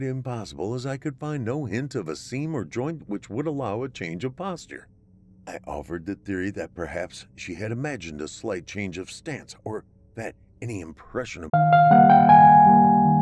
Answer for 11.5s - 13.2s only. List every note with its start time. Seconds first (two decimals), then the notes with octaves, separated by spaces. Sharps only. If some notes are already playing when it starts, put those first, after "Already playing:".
11.53 D#3 F5
11.73 F5
11.91 G3 A#3 F#5
12.10 G5
12.29 D#3 G#5
12.66 G3 A#3
13.05 D#3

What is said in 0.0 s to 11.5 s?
impossible as I could find no hint of a seam or joint which would allow a change of posture. I offered the theory that perhaps she had imagined a slight change of stance, or that any impression of